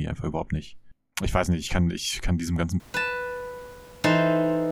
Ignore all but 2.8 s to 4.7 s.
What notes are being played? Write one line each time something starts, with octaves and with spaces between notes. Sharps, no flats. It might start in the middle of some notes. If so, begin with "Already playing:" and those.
B4 A5
E3 D#4 A4 C5